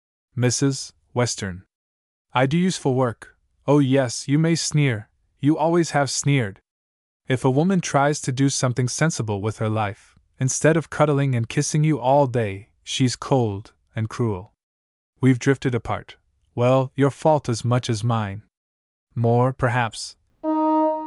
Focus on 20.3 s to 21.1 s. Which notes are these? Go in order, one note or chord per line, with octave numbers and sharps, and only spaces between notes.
D#4